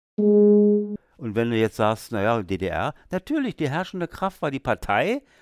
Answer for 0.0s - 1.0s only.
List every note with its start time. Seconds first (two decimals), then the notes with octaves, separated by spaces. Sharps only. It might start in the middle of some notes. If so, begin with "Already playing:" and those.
0.19 G#3